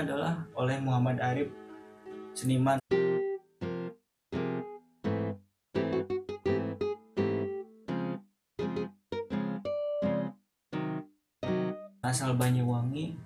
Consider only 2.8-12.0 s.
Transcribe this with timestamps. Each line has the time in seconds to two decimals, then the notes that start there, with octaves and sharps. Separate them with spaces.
2.91 C3 F3 A#3 G4
3.61 C3 F3 A#3
4.32 C3 F3 A#3 G#4
5.04 G#2 E3 A3 C4
5.74 G#2 E3 A3 C4 G4
5.92 F#4
6.10 F#4
6.29 G#4
6.46 G#2 E3 A3 C4 G4
6.81 G#4
7.17 G#2 E3 A3 C4 G4
7.88 C#3 F3 G#3 C4
8.59 C#3 F3 G#3 C4 G#4
8.76 G#4
9.12 A#4
9.30 C#3 F3 G#3 C4
9.65 D5
10.02 C#3 F3 G#3 C4
10.72 C3 D#3 F#3
11.43 C3 D#3 F#3 D#5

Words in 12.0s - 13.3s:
asal Banyuwangi.